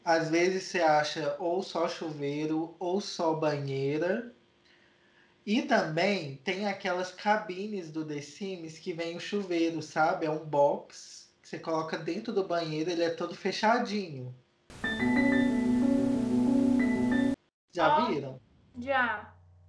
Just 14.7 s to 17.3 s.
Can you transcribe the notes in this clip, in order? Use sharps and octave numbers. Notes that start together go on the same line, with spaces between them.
A3 A6
B2 B6
C#4 B6
B2 A6
A3
B2
C#4
B2
A3
B2
C#4
B2
A3 B6
B2
C#4 A6